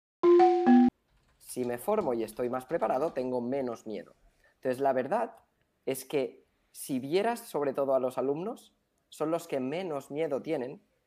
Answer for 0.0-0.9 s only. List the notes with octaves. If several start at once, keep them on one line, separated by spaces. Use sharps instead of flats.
F4
F#5
B3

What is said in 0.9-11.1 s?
Si me formo y estoy más preparado, tengo menos miedo. Entonces, la verdad es que si vieras sobre todo a los alumnos, son los que menos miedo tienen,